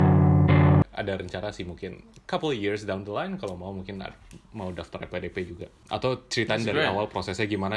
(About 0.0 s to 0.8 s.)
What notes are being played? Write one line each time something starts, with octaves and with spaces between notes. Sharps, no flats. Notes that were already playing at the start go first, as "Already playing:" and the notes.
Already playing: F#2 D3 F#3
F#2 D3 F#3